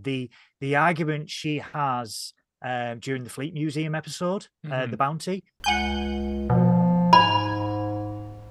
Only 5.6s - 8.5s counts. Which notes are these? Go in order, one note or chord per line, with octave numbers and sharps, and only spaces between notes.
C#2 F#5 G#5 G6
B2 F3
G#2 G#5 B5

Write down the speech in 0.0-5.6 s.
The the argument she has um, during the Fleet Museum episode, uh, the bounty